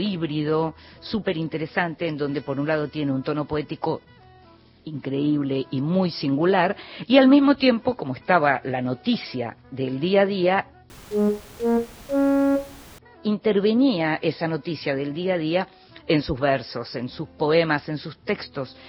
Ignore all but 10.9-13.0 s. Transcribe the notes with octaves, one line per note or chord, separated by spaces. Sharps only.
G#3
A#3
C#4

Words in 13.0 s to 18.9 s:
intervenía esa noticia del día a día en sus versos, en sus poemas, en sus textos,